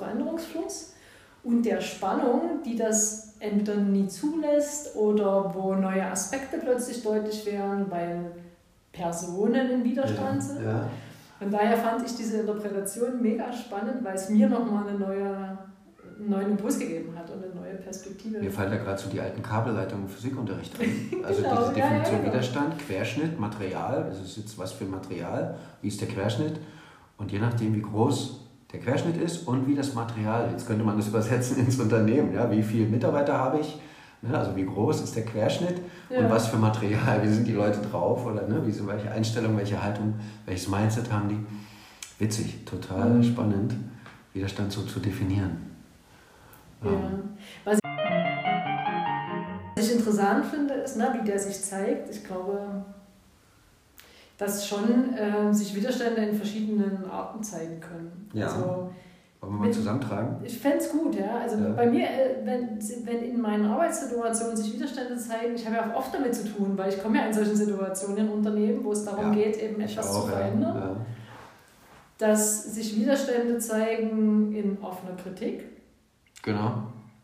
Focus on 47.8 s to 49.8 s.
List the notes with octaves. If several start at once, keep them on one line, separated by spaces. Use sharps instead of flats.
D3 F5
D#5
G#3 F5
F3 E5
D3 F5
F3 G#3 F#5
D3 G5
G5
F3 G#3 G#5
D3 A#5
F3 G#3
F#2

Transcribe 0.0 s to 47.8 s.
Veränderungsfluss und der Spannung, die das entweder nie zulässt oder wo neue Aspekte plötzlich deutlich werden, weil Personen in Widerstand sind. Ja. Von daher fand ich diese Interpretation mega spannend, weil es mir nochmal eine neue, einen neuen Impuls gegeben hat und eine neue Perspektive. Mir fallen da gerade so die alten Kabelleitungen im Physikunterricht ein. Also genau, diese Definition ja, ja, genau. Widerstand, Querschnitt, Material, also ist jetzt was für Material, wie ist der Querschnitt Und je nachdem, wie groß der Querschnitt ist und wie das Material, jetzt könnte man das übersetzen ins Unternehmen, ja, wie viele Mitarbeiter habe ich, ne, also wie groß ist der Querschnitt ja. und was für Material, wie sind die Leute drauf oder ne, wie sind, welche Einstellung, welche Haltung, welches Mindset haben die. Witzig, total mhm. spannend, Widerstand so zu definieren. Ja. Was